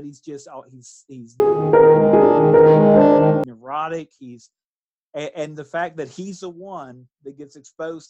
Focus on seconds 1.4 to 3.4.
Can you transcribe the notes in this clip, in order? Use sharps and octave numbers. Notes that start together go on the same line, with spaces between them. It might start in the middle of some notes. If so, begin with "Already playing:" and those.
Already playing: G#4
D#3
D#3 A#4
G#3
D4 G#4
D#3
D#3 A#4
G#3
D4 C5
D#3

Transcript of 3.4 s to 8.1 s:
neurotic. He's, and, and the fact that he's the one that gets exposed